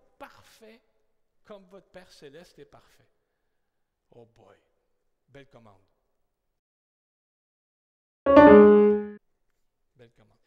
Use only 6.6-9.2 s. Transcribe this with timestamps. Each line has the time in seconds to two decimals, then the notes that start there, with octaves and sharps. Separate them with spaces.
8.26 C#4
8.36 D4
8.47 G#3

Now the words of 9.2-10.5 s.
Belle commande.